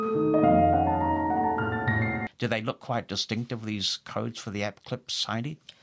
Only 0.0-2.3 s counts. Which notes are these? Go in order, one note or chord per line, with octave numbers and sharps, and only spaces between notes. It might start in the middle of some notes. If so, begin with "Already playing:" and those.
Already playing: A3 D#6
D#3
D#5
F2 F5
C#4 F#5
A5
D#4 A#5
A#5
A3 F#5
A#5
A5
A2 F6
A6
A2 A#6
C7